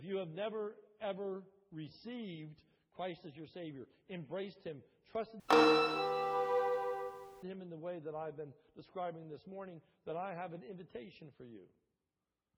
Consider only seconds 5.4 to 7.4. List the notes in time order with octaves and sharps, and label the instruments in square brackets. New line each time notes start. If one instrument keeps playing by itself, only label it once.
[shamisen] D#3 A#3 [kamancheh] E6
[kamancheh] G4 B4